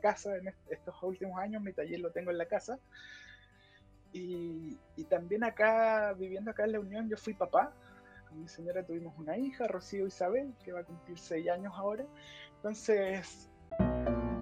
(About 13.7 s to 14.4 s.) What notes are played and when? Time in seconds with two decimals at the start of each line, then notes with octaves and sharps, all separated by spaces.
13.71 E5
13.79 B1 D#5
14.06 A#2 D5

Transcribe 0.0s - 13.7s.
casa en estos últimos años, mi taller lo tengo en la casa. Y, y también acá, viviendo acá en la Unión, yo fui papá con mi señora tuvimos una hija, Rocío Isabel, que va a cumplir seis años ahora. Entonces,